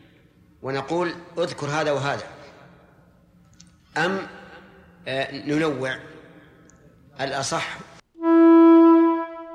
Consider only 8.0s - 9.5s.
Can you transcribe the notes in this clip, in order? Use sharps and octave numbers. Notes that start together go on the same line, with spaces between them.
E4